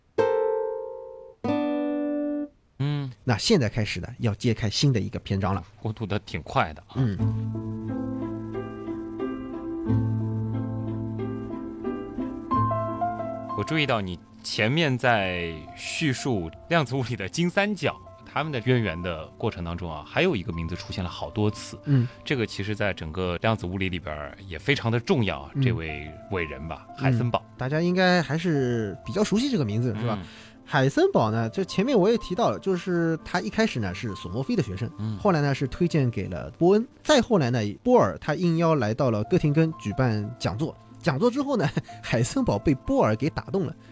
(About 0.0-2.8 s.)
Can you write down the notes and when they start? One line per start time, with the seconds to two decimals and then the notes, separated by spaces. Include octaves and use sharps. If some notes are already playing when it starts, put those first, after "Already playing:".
0.18 G4 A4 A#4 C5
1.44 B3 D4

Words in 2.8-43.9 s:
嗯，那现在开始呢，要揭开新的一个篇章了。过渡的挺快的啊。嗯。我注意到你前面在叙述量子物理的金三角他们的渊源的过程当中啊，还有一个名字出现了好多次。嗯，这个其实在整个量子物理里边也非常的重要这位伟人吧，海森堡大家应该还是比较熟悉这个名字，是吧？嗯海森堡呢，就前面我也提到了，就是他一开始呢是索莫菲的学生，嗯后来呢是推荐给了波恩，再后来呢，波尔他应邀来到了哥廷根举办讲座。讲座之后呢，海森堡被波尔给打动了，